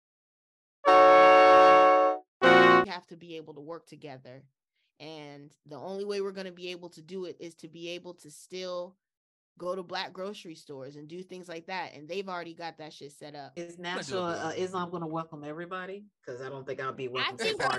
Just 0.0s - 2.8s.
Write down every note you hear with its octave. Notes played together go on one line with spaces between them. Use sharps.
D#4 F#4 A4 C#5
A#2 F3 C4 F#4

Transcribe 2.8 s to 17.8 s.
have to be able to work together. And the only way we're going to be able to do it is to be able to still go to black grocery stores and do things like that. And they've already got that shit set up. Is Nation of uh, Islam going to welcome everybody? Because I don't think I'll be welcome. I think they